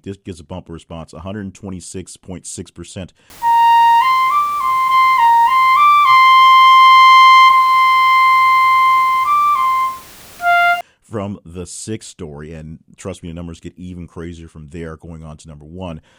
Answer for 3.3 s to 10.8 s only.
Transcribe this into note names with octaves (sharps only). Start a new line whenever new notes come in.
A#5
C6
D6
C6
C6
A#5
C6
D6
C6
C6
D6
C6
F5